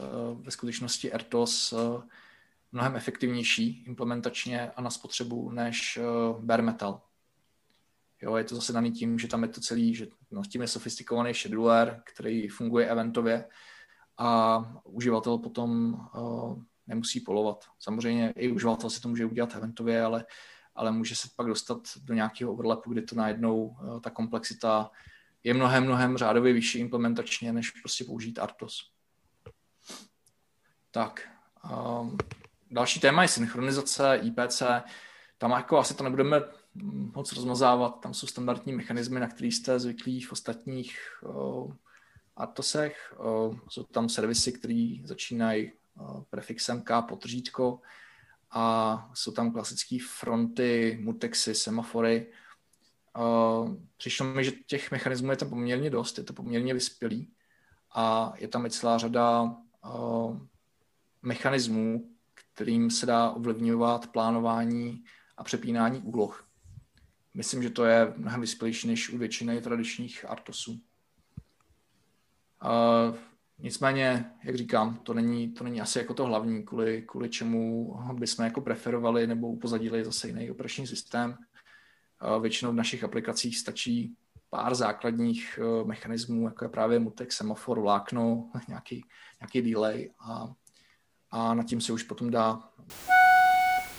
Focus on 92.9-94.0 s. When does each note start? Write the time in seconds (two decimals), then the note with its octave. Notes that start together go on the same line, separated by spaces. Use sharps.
93.10 F#5